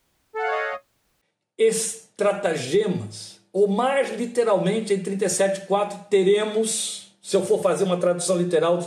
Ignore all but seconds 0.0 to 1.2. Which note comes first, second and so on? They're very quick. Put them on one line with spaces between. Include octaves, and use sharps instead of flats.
A4 F#5 F5 C#5 D#5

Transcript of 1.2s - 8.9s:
estratagemas, ou mais literalmente em 37,4 teremos, se eu for fazer uma tradução literal de